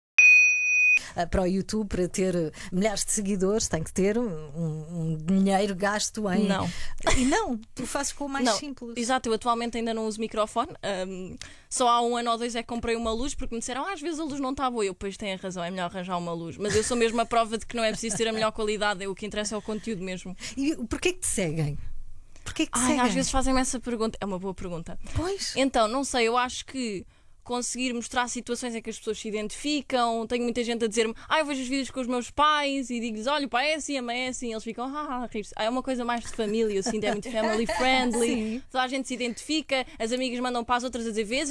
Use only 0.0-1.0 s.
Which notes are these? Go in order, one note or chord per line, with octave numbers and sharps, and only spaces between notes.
D#7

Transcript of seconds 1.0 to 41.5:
ah, para o YouTube, para ter milhares de seguidores, tem que ter um, um dinheiro gasto em. Não. E não, tu fazes com o mais não, simples. Exato, eu atualmente ainda não uso microfone. Ahm, só há um ano ou dois é que comprei uma luz porque me disseram, ah, às vezes a luz não está boa. Eu, pois têm razão, é melhor arranjar uma luz. Mas eu sou mesmo a prova de que não é preciso ter a melhor qualidade, é o que interessa é o conteúdo mesmo. E porquê que te seguem? Porquê que Ai, às vezes fazem-me essa pergunta. É uma boa pergunta. Pois. Então, não sei, eu acho que conseguir mostrar situações em que as pessoas se identificam. Tenho muita gente a dizer-me, ah, eu vejo os vídeos com os meus pais e digo-lhes, olha, o pai é assim, a mãe é assim. Eles ficam, ah, a rir-se. Ah, é uma coisa mais de família, sinto, é muito family friendly. Toda a gente se identifica, as amigas mandam para as outras a dizer vezes.